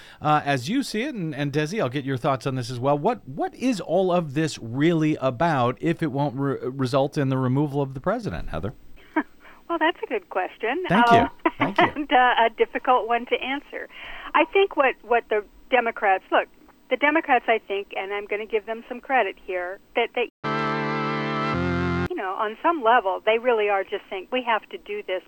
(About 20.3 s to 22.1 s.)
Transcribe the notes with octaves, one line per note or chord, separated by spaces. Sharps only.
D3 A3 E4 G4 C5
F2 C3 F3